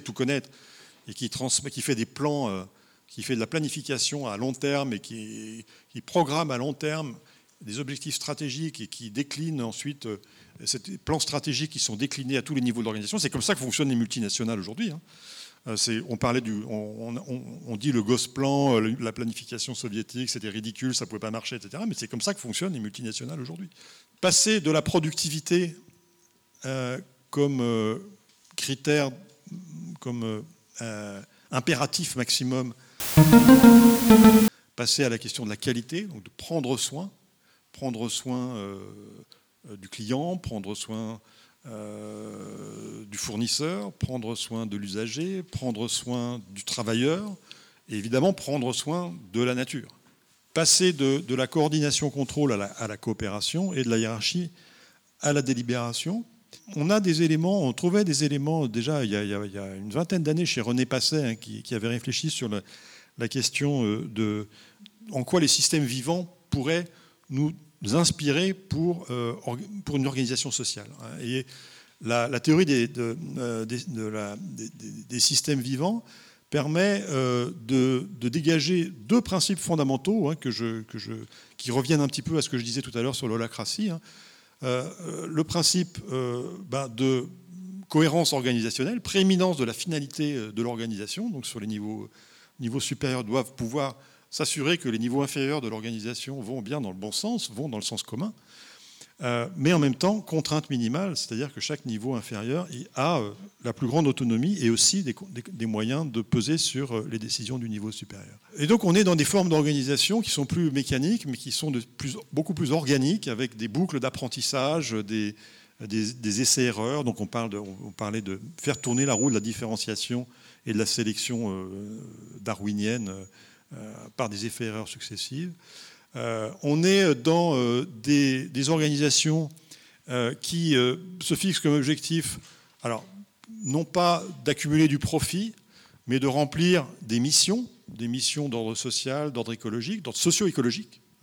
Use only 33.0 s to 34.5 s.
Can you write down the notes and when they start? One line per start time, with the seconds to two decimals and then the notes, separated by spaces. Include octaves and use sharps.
33.17 D#3
33.33 A#3
33.48 C4
33.63 A#3
34.10 A3
34.24 A3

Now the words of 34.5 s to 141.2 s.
passer à la question de la qualité, donc de prendre soin, prendre soin du client, prendre soin du fournisseur, prendre soin de l'usager, prendre soin du travailleur, et évidemment prendre soin de la nature. Passer de, la coordination contrôle à la, coopération et de la hiérarchie à la délibération. on a des éléments, on trouvait des éléments déjà il y a, une vingtaine d'années chez René Passet hein, qui, avait réfléchi sur la, question euh, de en quoi les systèmes vivants pourraient nous inspirer pour, euh, pour une organisation sociale. Hein. Et la, théorie des, de, euh, des, systèmes vivants permet de, dégager deux principes fondamentaux hein, que je, que je, qui reviennent un petit peu à ce que je disais tout à l'heure sur l'holacratie. Euh, le principe euh, ben, de cohérence organisationnelle, prééminence de la finalité euh, de l'organisation, donc sur les niveaux, niveaux supérieurs doivent pouvoir s'assurer que les niveaux inférieurs de l'organisation vont bien dans le bon sens, vont dans le sens commun. Euh, mais en même temps, contrainte minimale, c'est-à-dire que chaque niveau inférieur a euh, la plus grande autonomie et aussi des, moyens de peser sur euh, les décisions du niveau supérieur. Et donc on est dans des formes d'organisation qui sont plus mécaniques, mais qui sont beaucoup plus organiques, avec des boucles d'apprentissage, des, essais-erreurs. Donc on, on, parlait de faire tourner la roue de la différenciation et de la sélection darwinienne par des effets-erreurs successives. Euh, on est dans euh, des, organisations euh, qui se fixent comme objectif, alors non pas d'accumuler du profit, mais de remplir des missions, des missions d'ordre social, d'ordre écologique, d'ordre socio-écologique.